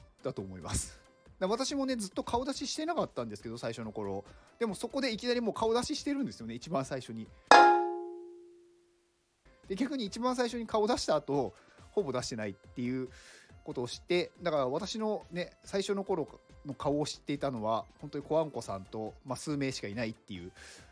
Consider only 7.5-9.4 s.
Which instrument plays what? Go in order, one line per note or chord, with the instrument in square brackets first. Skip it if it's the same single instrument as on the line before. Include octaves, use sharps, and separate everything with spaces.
[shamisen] F4 G#4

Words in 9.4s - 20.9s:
で逆に一番最初に顔出した後ほぼ出してないっていうことを知ってだから私のね最初の頃の顔を知っていたのは本当にコアンコさんと、まあ、数名しかいないっていう